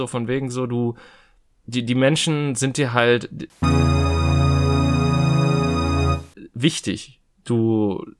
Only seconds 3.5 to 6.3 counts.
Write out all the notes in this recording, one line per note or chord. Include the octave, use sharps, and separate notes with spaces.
E2 C#3 D#6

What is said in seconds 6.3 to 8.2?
wichtig. Du